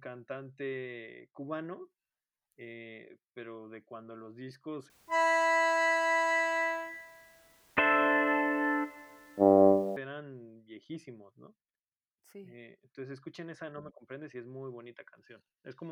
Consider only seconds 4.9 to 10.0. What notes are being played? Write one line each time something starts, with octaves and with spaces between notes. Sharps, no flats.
E4 B5
D4 A4 C5 E5
G2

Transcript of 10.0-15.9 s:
eran viejísimos, ¿no? sí, Eh, entonces escuchen esa No me comprendes y es muy bonita canción. Es como